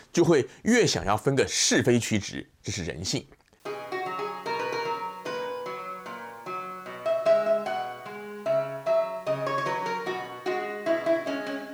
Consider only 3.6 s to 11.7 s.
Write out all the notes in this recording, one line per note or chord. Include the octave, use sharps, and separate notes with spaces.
B2 G#4
F#4
F#3
G#4
B2 A#4
B4
A#4
F#3
A#2 B4
F#3
A#2
F#3
B2
E5
G#3 E5
E5
B2 F#5
G#3
C#3 E5
F#3 E5
C#3 D#5
C#5
C#5
F#3 B4
A#4
B2 F#4
G#3 F#4
B2 E4
E4
G#3 C#4
C#4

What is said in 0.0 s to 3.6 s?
就会越想要分个是非曲直，这是人性。